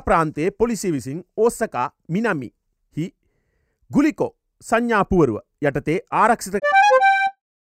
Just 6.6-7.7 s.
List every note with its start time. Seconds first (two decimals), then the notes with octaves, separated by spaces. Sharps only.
6.63 D5
6.73 G5
6.82 G#5
6.91 C5
7.00 G5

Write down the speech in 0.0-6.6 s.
ප්‍රාන්තයේ පොලිසි විසින් ඕසකා මිනමි හි ගුලිකෝ සංඥාපුවරුව යටතේ ආරක්ෂිත